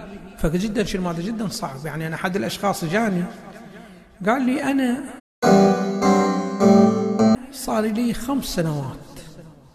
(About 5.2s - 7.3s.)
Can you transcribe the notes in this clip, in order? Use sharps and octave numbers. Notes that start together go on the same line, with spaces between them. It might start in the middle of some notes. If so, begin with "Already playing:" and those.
F#2 E3 G3 B3 B4
G2 F#3 C4 C5
A2 G3
A2